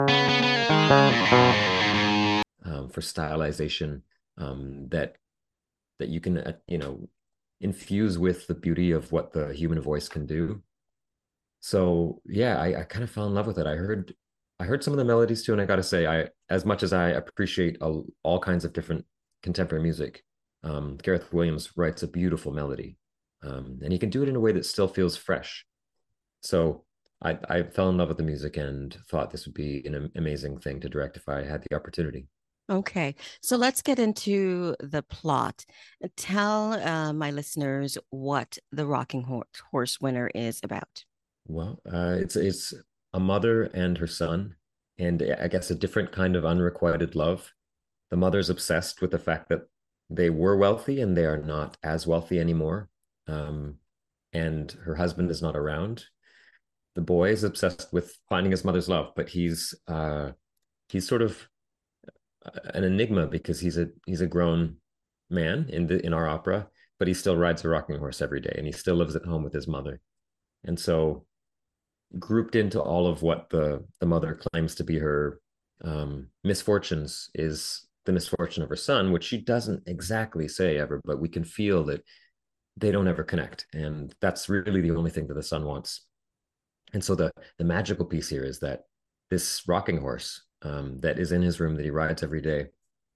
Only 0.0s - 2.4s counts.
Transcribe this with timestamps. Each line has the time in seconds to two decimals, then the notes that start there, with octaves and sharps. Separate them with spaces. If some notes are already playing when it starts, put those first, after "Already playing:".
Already playing: C#3
0.09 B3
0.29 B3
0.43 B3
0.56 A#3
0.69 D#3 G#3
0.90 C#3
1.11 A#2
1.21 F#2
1.25 G#2
1.32 B2
1.39 F#2
1.53 G#2
1.66 F#2
1.80 G#2
1.94 G#2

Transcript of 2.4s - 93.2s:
um, for stylization um, that that you can, uh, you know, infuse with the beauty of what the human voice can do. So yeah, I, I kind of fell in love with it. I heard I heard some of the melodies too, and I got to say, I as much as I appreciate all, all kinds of different contemporary music, um, Gareth Williams writes a beautiful melody, um, and he can do it in a way that still feels fresh. So I, I fell in love with the music and thought this would be an amazing thing to direct if I had the opportunity. Okay, so let's get into the plot. Tell uh, my listeners what the Rocking Horse Winner is about. Well, uh, it's it's a mother and her son, and I guess a different kind of unrequited love. The mother's obsessed with the fact that they were wealthy and they are not as wealthy anymore. Um, and her husband is not around. The boy is obsessed with finding his mother's love, but he's uh, he's sort of uh, an enigma because he's a he's a grown man in the in our opera, but he still rides a rocking horse every day and he still lives at home with his mother. And so grouped into all of what the the mother claims to be her um, misfortunes is the misfortune of her son, which she doesn't exactly say ever, but we can feel that they don't ever connect, and that's really the only thing that the son wants. And so the the magical piece here is that this rocking horse um, that is in his room that he rides every day,